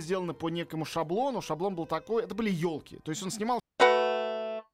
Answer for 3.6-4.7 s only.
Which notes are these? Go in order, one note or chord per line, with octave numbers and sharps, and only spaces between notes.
A3 F#4 B4 F#5